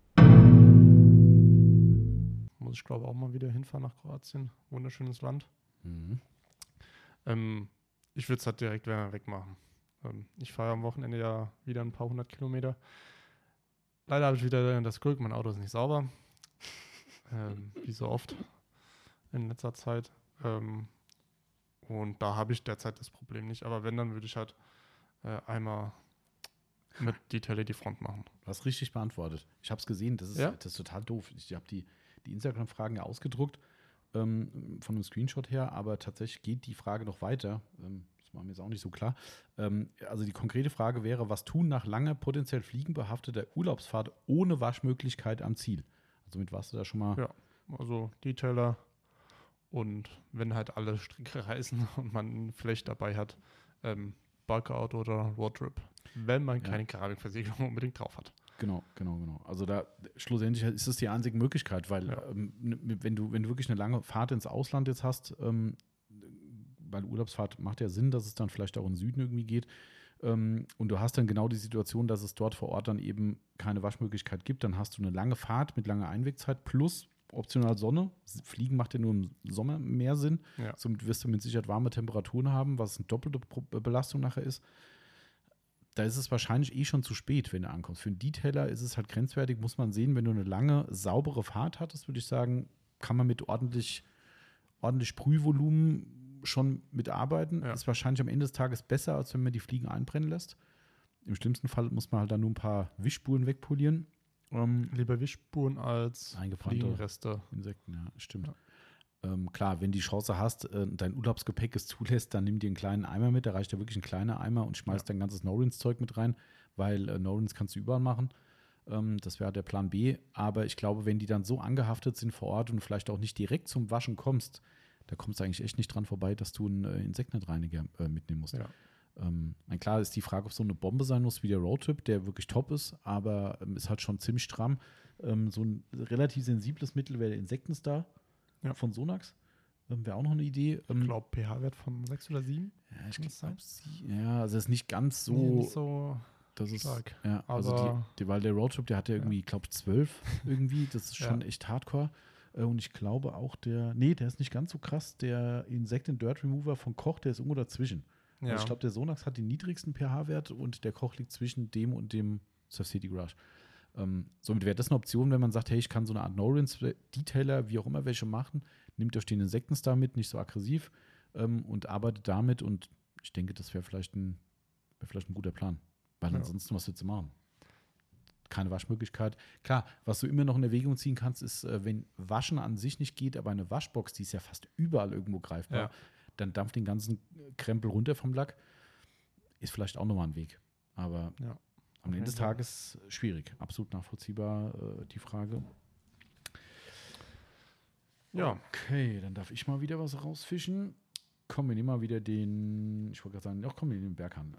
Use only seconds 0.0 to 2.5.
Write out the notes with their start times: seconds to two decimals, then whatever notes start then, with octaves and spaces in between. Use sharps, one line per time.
0.18 A1 B2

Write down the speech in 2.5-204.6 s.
Muss ich glaube auch mal wieder hinfahren nach Kroatien. Wunderschönes Land. Mhm. Ähm, ich würde es halt direkt wegmachen. Ähm, ich fahre am Wochenende ja wieder ein paar hundert Kilometer. Leider habe ich wieder das Glück, mein Auto ist nicht sauber. ähm, wie so oft in letzter Zeit. Ähm, und da habe ich derzeit das Problem nicht. Aber wenn, dann würde ich halt äh, einmal mit Detail die Front machen. Du hast richtig beantwortet. Ich habe es gesehen, das ist, ja? das ist total doof. Ich habe die, die Instagram-Fragen ja ausgedruckt ähm, von einem Screenshot her, aber tatsächlich geht die Frage noch weiter. Ähm, war mir jetzt auch nicht so klar. Ähm, also die konkrete Frage wäre, was tun nach langer potenziell fliegenbehafteter Urlaubsfahrt ohne Waschmöglichkeit am Ziel? Also mit warst du da schon mal? Ja, also Detailer und wenn halt alle Stricke reißen und man vielleicht dabei hat, ähm, Bulkout oder Roadtrip, wenn man keine ja. Keramikversiegelung unbedingt drauf hat. Genau, genau, genau. Also da schlussendlich ist es die einzige Möglichkeit, weil ja. ähm, wenn du wenn du wirklich eine lange Fahrt ins Ausland jetzt hast, ähm, weil Urlaubsfahrt macht ja Sinn, dass es dann vielleicht auch in den Süden irgendwie geht. Ähm, und du hast dann genau die Situation, dass es dort vor Ort dann eben keine Waschmöglichkeit gibt. Dann hast du eine lange Fahrt mit langer Einwegzeit plus optional Sonne. Fliegen macht ja nur im Sommer mehr Sinn. Ja. Somit wirst du mit Sicherheit warme Temperaturen haben, was eine doppelte Belastung nachher ist. Da ist es wahrscheinlich eh schon zu spät, wenn du ankommst. Für einen Detailer ist es halt grenzwertig, muss man sehen, wenn du eine lange, saubere Fahrt hattest, würde ich sagen, kann man mit ordentlich, ordentlich Sprühvolumen schon mitarbeiten. Ja. Ist wahrscheinlich am Ende des Tages besser, als wenn man die Fliegen einbrennen lässt. Im schlimmsten Fall muss man halt dann nur ein paar Wischspuren wegpolieren. Ähm, Lieber Wischspuren als. Fliegenreste. Insekten, ja, stimmt. Ähm, klar, wenn die Chance hast, äh, dein Urlaubsgepäck es zulässt, dann nimm dir einen kleinen Eimer mit, da reicht ja wirklich ein kleiner Eimer und schmeißt dein ganzes Norins-Zeug mit rein, weil äh, Norins kannst du überall machen. Ähm, das wäre der Plan B. Aber ich glaube, wenn die dann so angehaftet sind vor Ort und vielleicht auch nicht direkt zum Waschen kommst, da kommst du eigentlich echt nicht dran vorbei, dass du einen äh, Insektenreiniger äh, mitnehmen musst. Ja. Ähm, klar ist die Frage, ob so eine Bombe sein muss wie der Roadtrip, der wirklich top ist, aber ähm, ist halt schon ziemlich stramm. Ähm, so ein relativ sensibles Mittel wäre der Insektenstar Ja. von Sonax. Ähm, wäre auch noch eine Idee. Ähm, Ich glaube, pH-Wert von 6 oder 7. ja, ich kann das glaub, sie, ja, also es ist nicht ganz so. Nee, nicht so. das ist, stark. Ja, also die, die, weil der Roadtrip, der hat ja irgendwie, ich glaube, zwölf irgendwie. Das ist schon Ja. echt hardcore. Äh, Und ich glaube auch der, nee, der ist nicht ganz so krass. Der Insect and Dirt Remover von Koch, der ist irgendwo dazwischen. Ja. Also ich glaube, der Sonax hat den niedrigsten pH-Wert und der Koch liegt zwischen dem und dem Surf City Garage. Ähm, somit wäre das eine Option, wenn man sagt, hey, ich kann so eine Art No-Rinse-Detailer, wie auch immer welche machen, nimmt euch den Insektenstar mit, nicht so aggressiv ähm, und arbeitet damit und ich denke, das wäre vielleicht ein, wäre vielleicht ein guter Plan. Weil Ja. ansonsten, was willst du machen? Keine Waschmöglichkeit. Klar, was du immer noch in Erwägung ziehen kannst, ist, äh, wenn Waschen an sich nicht geht, aber eine Waschbox, die ist ja fast überall irgendwo greifbar, Ja. dann dampft den ganzen Krempel runter vom Lack. Ist vielleicht auch nochmal ein Weg. Aber Ja. am Ende des. Tages schwierig. Absolut nachvollziehbar, äh, die Frage. Ja. Okay, dann darf ich mal wieder was rausfischen. Komm, wir nehmen mal wieder den, ich wollte gerade sagen, ach komm, wir den Berghahn.